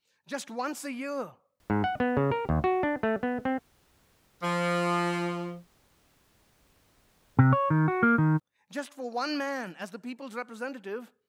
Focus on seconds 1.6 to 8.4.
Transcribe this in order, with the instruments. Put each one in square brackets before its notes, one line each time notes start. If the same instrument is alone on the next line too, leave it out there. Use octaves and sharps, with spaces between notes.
[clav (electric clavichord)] G#2
F#5
B3
C#3
A#4
D#2
F#4
D4
A3
B3
C4
[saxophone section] F3
[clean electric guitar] C3
C#5
D#3
F#4
A#3
D#3